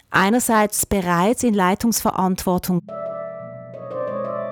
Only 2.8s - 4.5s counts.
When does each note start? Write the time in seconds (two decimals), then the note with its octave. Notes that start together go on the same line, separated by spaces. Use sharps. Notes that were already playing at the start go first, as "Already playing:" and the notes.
Already playing: C3 F3 G#3
2.89 D5 E5
3.06 D5 E5
3.39 B2 F#3 A#3
3.74 C#5 D#5
3.91 C5 D5
4.07 B2 G#3 C#5 D#5
4.24 D5 E5